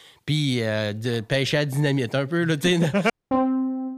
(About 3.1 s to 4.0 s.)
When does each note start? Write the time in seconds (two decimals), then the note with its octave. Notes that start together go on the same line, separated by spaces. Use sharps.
3.31 C4